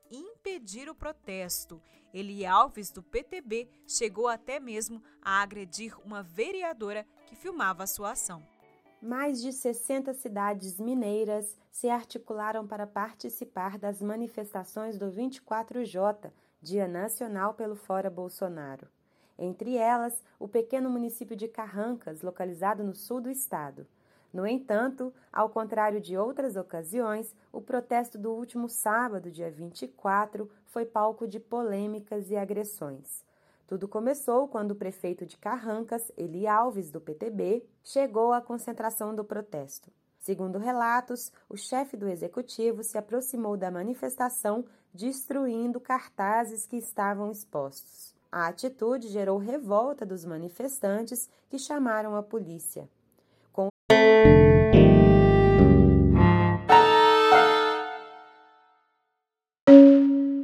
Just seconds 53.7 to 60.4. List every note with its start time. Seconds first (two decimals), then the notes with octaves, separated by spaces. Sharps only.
53.90 A3 C4
54.25 F1 D3
54.73 G#1 D#3 F3 G3 A#3 G4
55.58 C#2 F#2
56.12 G#2 F3
56.69 D#4 A4 F#5 A#5
57.32 F5 F#5
59.67 C#4 C#5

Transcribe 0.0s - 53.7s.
impedir o protesto. Eli Alves, do PTB, chegou até mesmo a agredir uma vereadora que filmava a sua ação. Mais de 60 cidades mineiras se articularam para participar das manifestações do 24J, Dia Nacional pelo Fora Bolsonaro. Entre elas, o pequeno município de Carrancas, localizado no sul do estado. No entanto, ao contrário de outras ocasiões, o protesto do último sábado, dia 24, foi palco de polêmicas e agressões. Tudo começou quando o prefeito de Carrancas, Eli Alves, do PTB, chegou à concentração do protesto. Segundo relatos, o chefe do executivo se aproximou da manifestação, destruindo cartazes que estavam expostos. A atitude gerou revolta dos manifestantes, que chamaram a polícia. Com